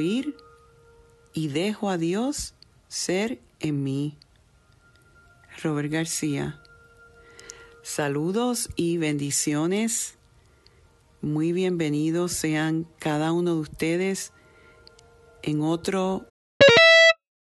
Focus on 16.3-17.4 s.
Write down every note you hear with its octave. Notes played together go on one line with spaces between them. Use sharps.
C#5
A#4
E5